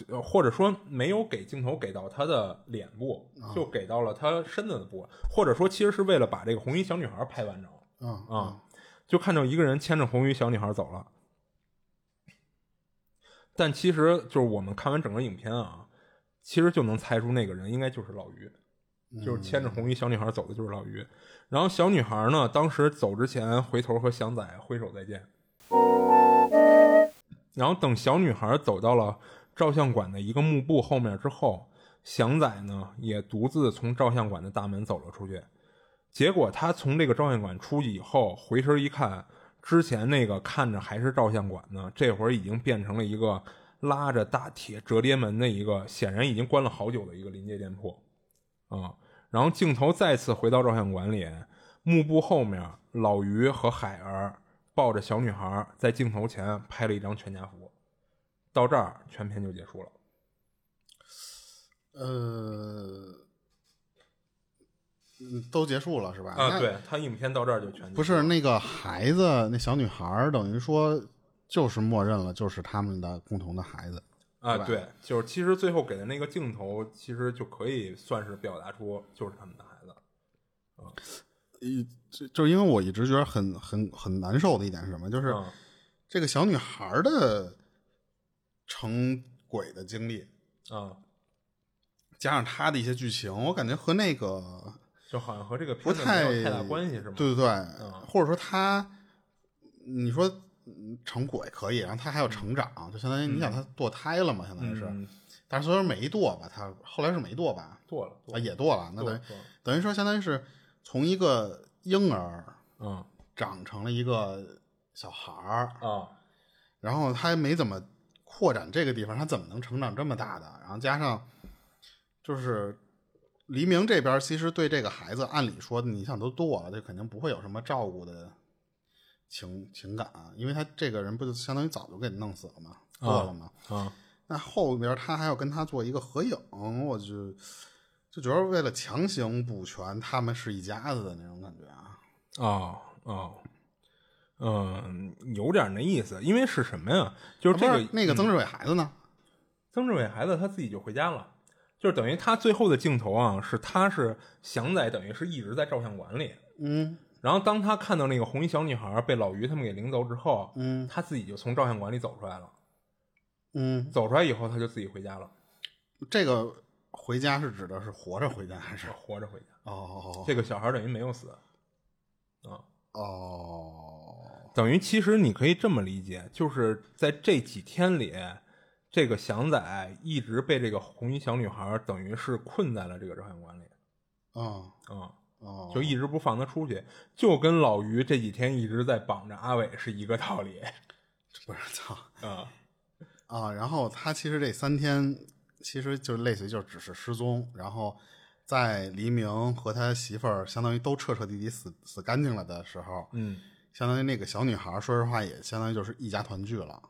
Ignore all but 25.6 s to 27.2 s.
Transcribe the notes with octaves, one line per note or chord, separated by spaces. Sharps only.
F#2 B3 A#4 A#5
A5
A3 B3 D4 D#5